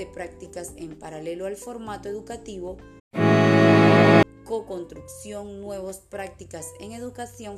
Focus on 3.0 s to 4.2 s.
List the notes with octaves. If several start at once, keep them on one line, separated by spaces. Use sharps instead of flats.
A2 E3 G#3 C#4 F#4